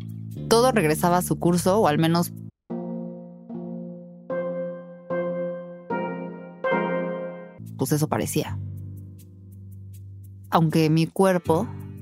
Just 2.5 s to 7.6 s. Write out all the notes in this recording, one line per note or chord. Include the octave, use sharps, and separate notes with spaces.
F3 A#3
F3 A#3
F3 C4 C5
F3 C4 C5
F3 G#3 C4 A#4
C5
F3 G#3 C4 A#4